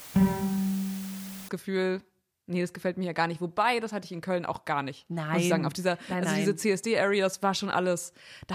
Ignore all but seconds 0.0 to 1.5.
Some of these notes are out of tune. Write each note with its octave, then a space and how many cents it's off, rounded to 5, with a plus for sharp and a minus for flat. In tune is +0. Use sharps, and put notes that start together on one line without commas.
G3 -30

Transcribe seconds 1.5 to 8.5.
Gefühl, nee, das gefällt mir ja gar nicht. Wobei, das hatte ich in Köln auch gar nicht. Nein. Muss ich sagen, auf dieser, nein, also diese CSD-Area, das war schon alles, da